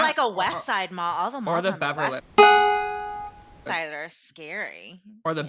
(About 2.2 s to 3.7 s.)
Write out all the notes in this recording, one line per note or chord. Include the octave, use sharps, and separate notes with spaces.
G#4 F#5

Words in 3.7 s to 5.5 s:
Side are scary. or the Yeah.